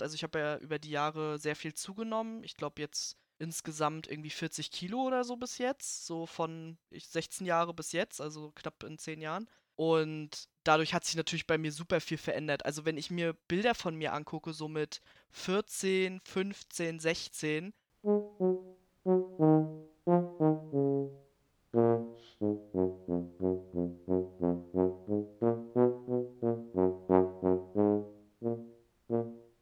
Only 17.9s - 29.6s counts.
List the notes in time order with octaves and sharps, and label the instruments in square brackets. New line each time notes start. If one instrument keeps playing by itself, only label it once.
[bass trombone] G#3
F#3
F#3
D#3
F3
D#3
C#3
A#2
G#2
F#2
F2
F#2
F2
F#2
F2
F#2
G#2
A#2
B2
B2
A#2
F#2
F#2
F#2
G#2
A#2
A#2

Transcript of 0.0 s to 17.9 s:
also ich habe ja über die Jahre sehr viel zugenommen. Ich glaube jetzt insgesamt irgendwie 40 Kilo oder so bis jetzt, so von 16 Jahre bis jetzt, also knapp in 10 Jahren. Und dadurch hat sich natürlich bei mir super viel verändert. Also wenn ich mir Bilder von mir angucke, so mit 14, 15, 16,